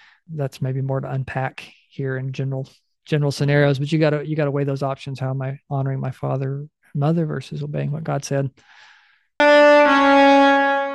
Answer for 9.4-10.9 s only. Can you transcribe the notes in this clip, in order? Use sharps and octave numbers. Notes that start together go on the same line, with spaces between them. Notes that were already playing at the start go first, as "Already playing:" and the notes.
Already playing: D4
C#4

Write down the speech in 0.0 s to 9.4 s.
That's maybe more to unpack here in general general scenarios but you got to you got to weigh those options. How am i honoring my father mother versus obeying what god said?